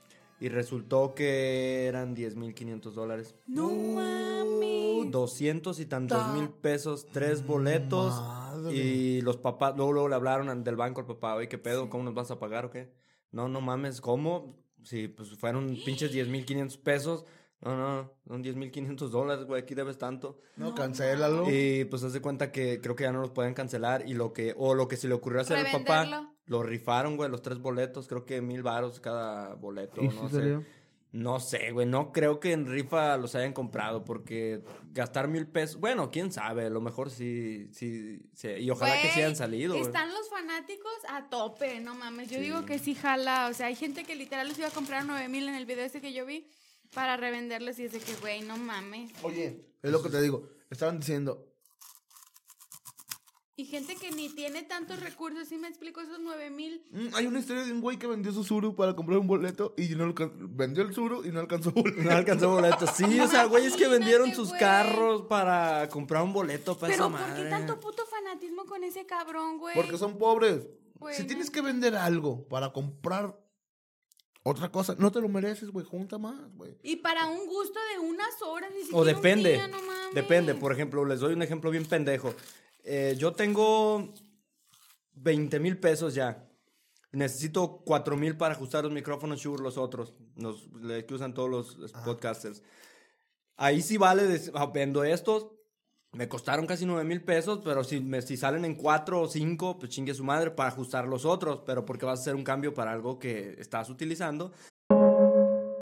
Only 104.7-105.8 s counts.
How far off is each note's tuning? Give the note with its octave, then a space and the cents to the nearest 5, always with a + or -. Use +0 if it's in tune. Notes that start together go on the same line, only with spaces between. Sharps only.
G#3 +10 C#5 -25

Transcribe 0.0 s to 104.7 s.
Y resultó que eran 10.500 dólares. No mames. 200 y tantos mil pesos, tres boletos. Madre. Y los papás, luego, luego le hablaron del banco al papá, oye, ¿qué pedo? ¿Cómo nos vas a pagar o qué? No, no mames, ¿cómo? Si pues fueron pinches 10.500 pesos. No, no, son 10.500 dólares, güey, aquí debes tanto. No, cancélalo. Y pues haz de cuenta que creo que ya no los pueden cancelar y lo que o lo que se le ocurrió hacer al papá lo rifaron, güey, los tres boletos, creo que mil varos cada boleto, ¿Y no sé. salió? No sé, güey, no creo que en rifa los hayan comprado porque gastar mil pesos, bueno, quién sabe, a lo mejor sí, sí, sí, y ojalá que sí hayan salido. güey. Están los fanáticos a tope, no mames. Yo digo que sí jala. O sea, hay gente que literal los iba a comprar nueve mil en el video ese que yo vi para revenderlos y es de que, güey, no mames. Oye, es lo que te digo. Estaban diciendo, Y gente que ni tiene tantos recursos, ¿sí me explico? Esos nueve mil. "Mm, hay una historia de un güey que vendió su Suru para comprar un boleto y no vendió el Suru y no alcanzó boleto. No alcanzó boletos. Sí, o sea, güey, es que vendieron sus güey. carros para comprar un boleto para Pero esa ¿por qué tanto puto fanatismo con ese cabrón, güey? Porque son pobres. Bueno. Si tienes que vender algo para comprar otra cosa, no te lo mereces, güey. Junta más, güey. Y para un gusto de unas horas, ni siquiera O un depende. día, no mames. depende. Por ejemplo, les doy un ejemplo bien pendejo. Eh, yo tengo 20 mil pesos ya. Necesito 4 mil para ajustar los micrófonos Shure, los otros, los que usan todos los podcasters. ahí sí vale, ah, vendo estos, me costaron casi nueve mil pesos, pero si, me, si salen en cuatro o cinco, pues chingue su madre para ajustar los otros, pero porque vas a hacer un cambio para algo que estás utilizando